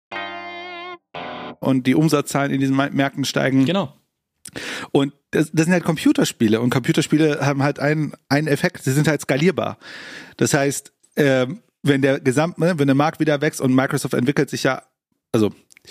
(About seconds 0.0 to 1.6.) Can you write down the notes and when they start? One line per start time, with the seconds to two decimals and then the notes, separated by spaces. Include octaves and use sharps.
0.12 G2 D#4 F4
1.15 F2 B2 D3